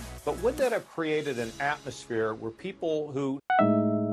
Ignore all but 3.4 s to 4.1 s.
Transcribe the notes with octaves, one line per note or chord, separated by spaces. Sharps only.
F#5
A2 G#3 D#4 E5